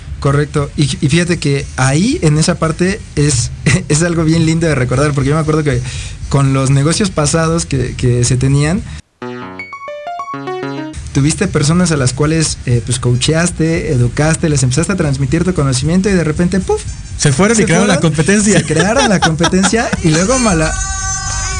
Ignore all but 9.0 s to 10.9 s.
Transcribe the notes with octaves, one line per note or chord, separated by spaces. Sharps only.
B2
F#2
C#7
C#6
D5
F5
C#6
C#3
F#4
C#3
D#4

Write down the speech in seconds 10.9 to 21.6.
tuviste personas a las cuales eh, pues coacheaste, educaste, les empezaste a transmitir tu conocimiento y de repente, ¡puf! Se fueron y crearon la competencia. Se crearon la competencia y luego mala.